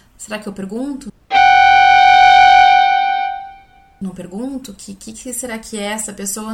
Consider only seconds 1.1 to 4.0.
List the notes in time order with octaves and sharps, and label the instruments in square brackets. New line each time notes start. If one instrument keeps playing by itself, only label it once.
[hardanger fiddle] F#5 G5